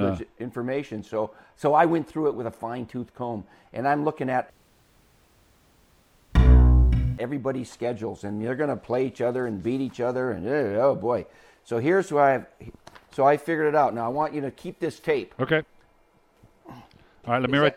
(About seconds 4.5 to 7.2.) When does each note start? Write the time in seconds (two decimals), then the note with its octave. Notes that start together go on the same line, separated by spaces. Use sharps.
6.35 B1
6.92 B2